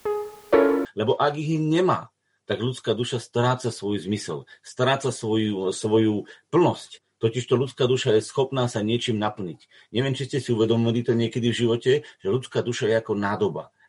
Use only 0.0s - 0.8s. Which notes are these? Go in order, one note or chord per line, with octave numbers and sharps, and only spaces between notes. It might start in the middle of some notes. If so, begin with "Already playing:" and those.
G#4
C#4 E4 F4 A4 A#4 C#5